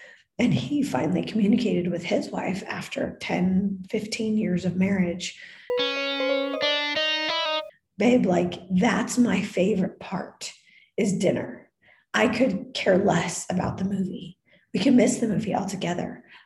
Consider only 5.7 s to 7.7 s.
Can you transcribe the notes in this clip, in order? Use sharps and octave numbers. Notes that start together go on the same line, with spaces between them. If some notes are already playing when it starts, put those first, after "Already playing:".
Already playing: B4
C#4
C#5
C5
C#5
D#5
D4 D5
D#4 D#5
E4 D#5
D#4